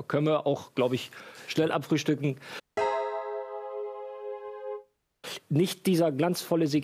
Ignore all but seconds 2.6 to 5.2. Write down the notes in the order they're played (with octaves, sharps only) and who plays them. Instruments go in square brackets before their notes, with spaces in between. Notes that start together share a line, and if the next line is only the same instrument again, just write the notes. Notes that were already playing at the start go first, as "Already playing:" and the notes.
[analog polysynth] G#4 C5 [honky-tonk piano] E5 A#5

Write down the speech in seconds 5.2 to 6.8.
Nicht dieser glanzvolle Sieg.